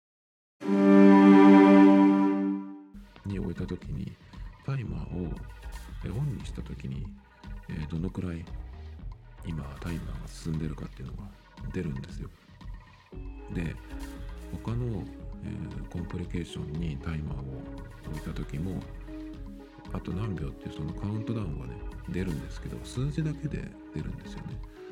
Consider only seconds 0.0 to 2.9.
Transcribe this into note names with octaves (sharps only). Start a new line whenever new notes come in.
G3 D4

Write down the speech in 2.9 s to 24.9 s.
に置いた時にタイマーをオンにした時に、どのくらい今タイマーが進んでるかっていうのが出るんですよ。で他の、えー、コンプリケーションにタイマーを置いた時もあと何秒っていうそのカウントダウンはね出るんですけど数字だけで出るんですよね。